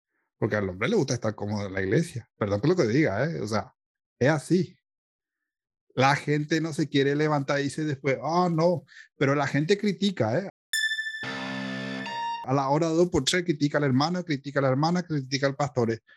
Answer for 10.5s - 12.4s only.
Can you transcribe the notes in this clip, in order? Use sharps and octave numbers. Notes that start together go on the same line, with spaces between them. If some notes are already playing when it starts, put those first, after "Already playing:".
A6
C2
A#5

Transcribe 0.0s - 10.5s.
Porque al hombre le gusta estar cómodo en la iglesia. Perdón por lo que diga, ¿eh? O sea, es así. La gente no se quiere levantar y dice después, ah, no, pero la gente critica, ¿eh?